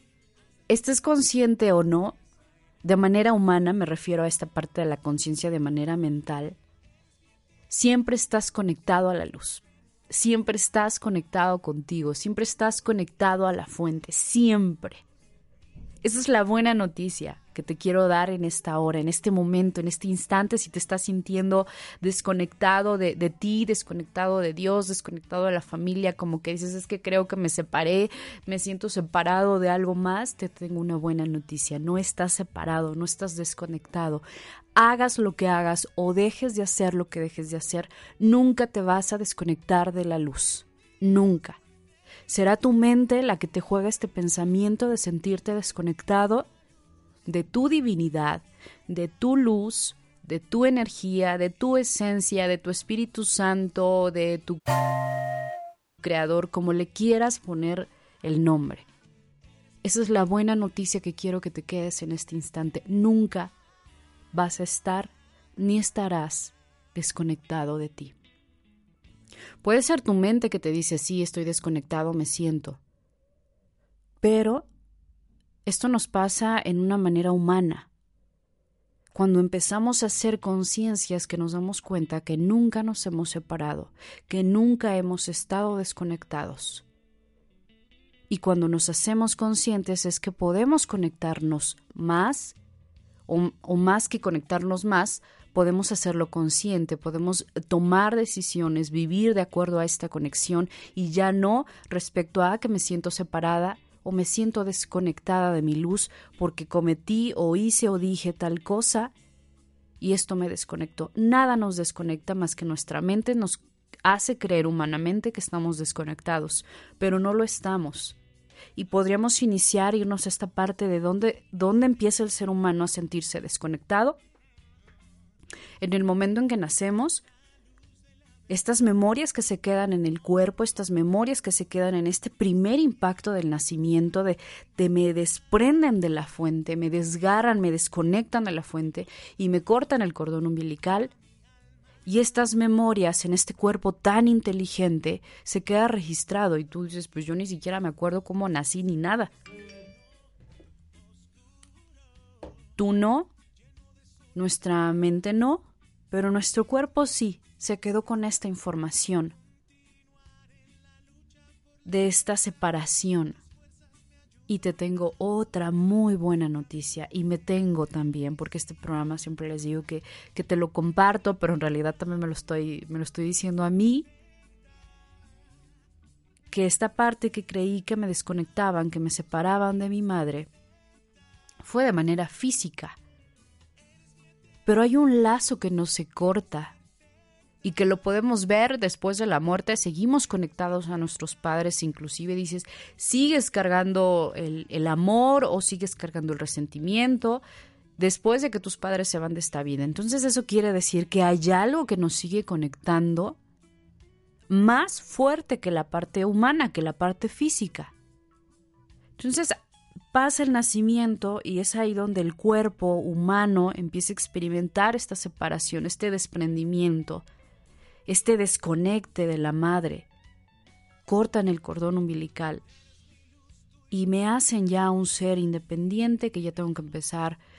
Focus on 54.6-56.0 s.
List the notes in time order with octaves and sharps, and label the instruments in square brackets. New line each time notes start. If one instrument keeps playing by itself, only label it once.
[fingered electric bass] C3 [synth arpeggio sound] D5 A5 C6 [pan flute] D#5 [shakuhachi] F5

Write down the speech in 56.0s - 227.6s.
Creador, como le quieras poner el nombre. Esa es la buena noticia que quiero que te quedes en este instante. Nunca vas a estar ni estarás desconectado de ti. Puede ser tu mente que te dice, sí, estoy desconectado, me siento. Pero esto nos pasa en una manera humana. Cuando empezamos a hacer conciencias que nos damos cuenta que nunca nos hemos separado, que nunca hemos estado desconectados. Y cuando nos hacemos conscientes es que podemos conectarnos más, o, o más que conectarnos más, podemos hacerlo consciente, podemos tomar decisiones, vivir de acuerdo a esta conexión y ya no respecto a que me siento separada o me siento desconectada de mi luz porque cometí o hice o dije tal cosa y esto me desconectó. Nada nos desconecta más que nuestra mente nos hace creer humanamente que estamos desconectados, pero no lo estamos. Y podríamos iniciar, irnos a esta parte de dónde, dónde empieza el ser humano a sentirse desconectado. En el momento en que nacemos, estas memorias que se quedan en el cuerpo, estas memorias que se quedan en este primer impacto del nacimiento, de, de, me desprenden de la fuente, me desgarran, me desconectan de la fuente y me cortan el cordón umbilical. Y estas memorias en este cuerpo tan inteligente se queda registrado y tú dices, pues yo ni siquiera me acuerdo cómo nací ni nada. Tú no, nuestra mente no, pero nuestro cuerpo sí se quedó con esta información de esta separación. Y te tengo otra muy buena noticia y me tengo también, porque este programa siempre les digo que, que te lo comparto, pero en realidad también me lo, estoy, me lo estoy diciendo a mí, que esta parte que creí que me desconectaban, que me separaban de mi madre, fue de manera física. Pero hay un lazo que no se corta y que lo podemos ver después de la muerte. Seguimos conectados a nuestros padres, inclusive dices, sigues cargando el, el amor o sigues cargando el resentimiento después de que tus padres se van de esta vida. Entonces eso quiere decir que hay algo que nos sigue conectando más fuerte que la parte humana, que la parte física. Entonces pasa el nacimiento y es ahí donde el cuerpo humano empieza a experimentar esta separación, este desprendimiento, este desconecte de la madre. Cortan el cordón umbilical y me hacen ya un ser independiente que ya tengo que empezar,